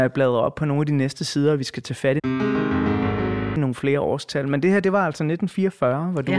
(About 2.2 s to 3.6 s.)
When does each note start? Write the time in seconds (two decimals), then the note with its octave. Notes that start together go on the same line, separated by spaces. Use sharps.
2.24 C3
2.40 G#3
2.55 D#3
2.71 F2
2.86 G#2
3.02 G#1
3.18 F#3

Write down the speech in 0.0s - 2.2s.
jeg bladrer op på nogle af de næste sider, og vi skal tage fat i